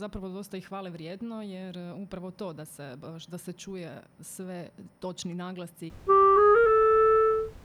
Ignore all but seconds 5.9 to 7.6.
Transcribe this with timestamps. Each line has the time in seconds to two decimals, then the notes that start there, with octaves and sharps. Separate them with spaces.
6.09 G4
6.37 G#4
6.55 A#4
6.66 A4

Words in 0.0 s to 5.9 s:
zapravo dosta i hvale vrijedno jer e, upravo to da se, da se čuje sve točni naglasci